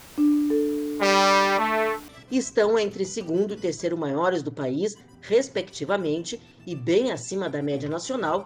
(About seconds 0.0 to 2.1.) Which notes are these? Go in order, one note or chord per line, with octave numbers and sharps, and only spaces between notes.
D4
A4
G3
A3